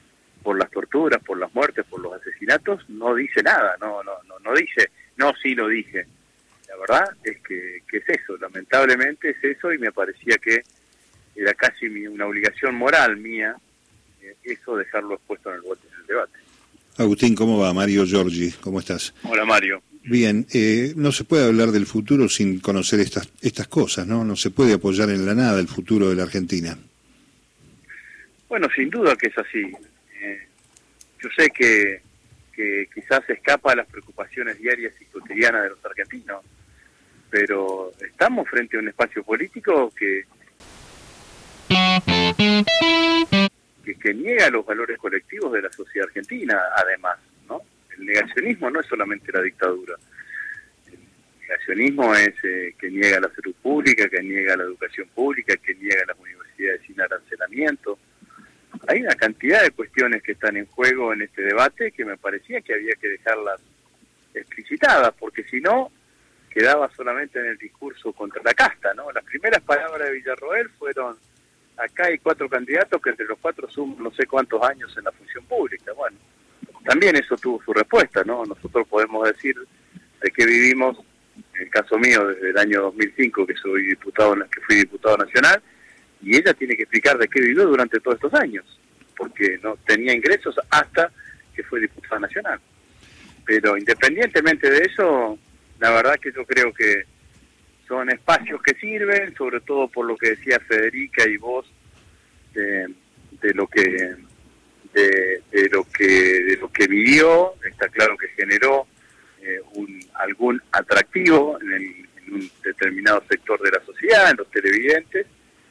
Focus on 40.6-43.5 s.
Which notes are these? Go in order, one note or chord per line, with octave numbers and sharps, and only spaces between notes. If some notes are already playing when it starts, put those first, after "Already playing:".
F#3 F#4
F2 A4
G#3
E5
E4
G3